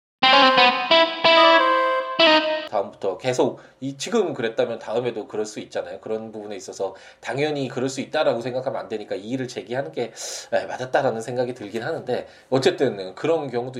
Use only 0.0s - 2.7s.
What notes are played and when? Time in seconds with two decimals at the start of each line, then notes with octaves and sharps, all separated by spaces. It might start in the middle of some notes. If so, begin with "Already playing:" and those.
0.23 C4 C5
0.33 C#4
0.42 C4
0.57 B3
0.91 E4
1.25 E4
1.36 D#5
1.43 D5
1.52 C#5
1.59 C5
2.20 E4
2.27 D#4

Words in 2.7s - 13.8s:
다음부터 계속 이 지금 그랬다면 다음에도 그럴 수 있잖아요. 그런 부분에 있어서 당연히 그럴 수 있다라고 생각하면 안 되니까 이의를 제기하는 게 에, 맞았다라는 생각이 들긴 하는데 어쨌든 그런 경우도